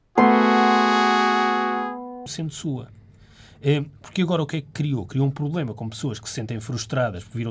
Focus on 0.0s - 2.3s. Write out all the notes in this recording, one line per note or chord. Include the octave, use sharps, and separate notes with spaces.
A3 B3 F#4 G#4 C6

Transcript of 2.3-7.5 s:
sendo sua. É, porque agora o que é que criou? Criou um problema com pessoas que se sentem frustradas por viram